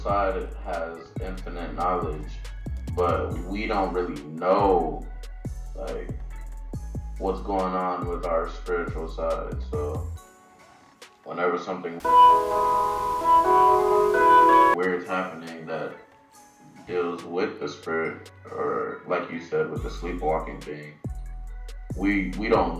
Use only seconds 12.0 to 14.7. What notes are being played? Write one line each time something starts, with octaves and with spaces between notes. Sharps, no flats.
E4 B4
G#3
G#3
G#3
G#3
E4
G#3 F#4
G#3
G#4
G#3
E4 B4
E4
C#5